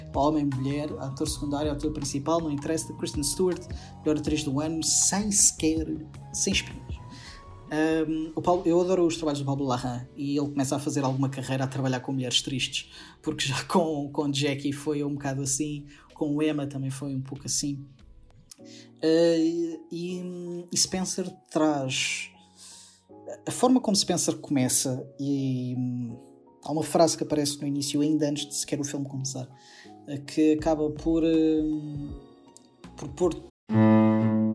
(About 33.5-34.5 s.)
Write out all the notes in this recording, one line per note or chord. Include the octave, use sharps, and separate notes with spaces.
A2